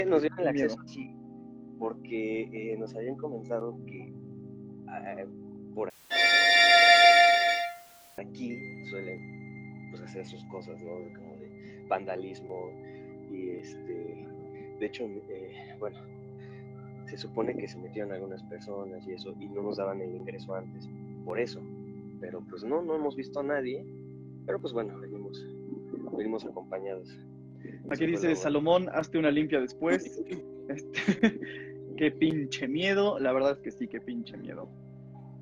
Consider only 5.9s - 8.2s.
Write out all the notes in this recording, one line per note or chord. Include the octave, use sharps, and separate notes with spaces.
F5 A6 A#6 D7